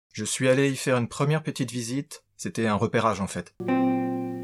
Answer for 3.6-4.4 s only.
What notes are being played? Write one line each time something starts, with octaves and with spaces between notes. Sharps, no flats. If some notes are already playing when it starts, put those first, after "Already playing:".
Already playing: A#2 F#3
C4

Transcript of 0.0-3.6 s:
Je suis allé y faire une première petite visite, c'était un repérage en fait.